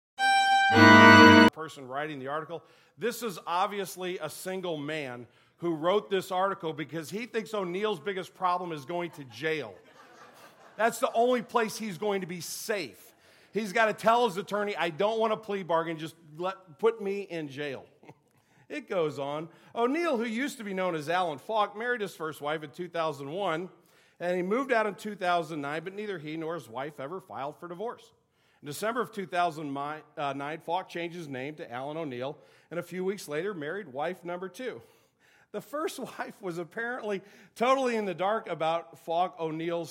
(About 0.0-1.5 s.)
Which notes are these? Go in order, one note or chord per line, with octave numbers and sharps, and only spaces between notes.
G5
G#2 A#3 D#4 E4 F#6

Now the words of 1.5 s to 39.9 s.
person writing the article. This is obviously a single man who wrote this article because he thinks O'Neill's biggest problem is going to jail. That's the only place he's going to be safe. He's got to tell his attorney, I don't want a plea bargain, just let, put me in jail. it goes on. O'Neill, who used to be known as Alan Falk, married his first wife in 2001 and he moved out in 2009, but neither he nor his wife ever filed for divorce. In December of 2009, Falk changed his name to Alan O'Neill, and a few weeks later married wife number two. The first wife was apparently totally in the dark about Falk O'Neill's